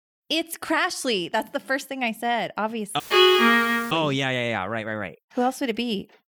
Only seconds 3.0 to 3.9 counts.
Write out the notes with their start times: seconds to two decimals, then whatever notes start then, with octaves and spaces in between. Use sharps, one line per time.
3.10 F#4 G#4
3.41 A#3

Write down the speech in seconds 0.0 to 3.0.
It's Krashlee. That's the first thing I said, obviously.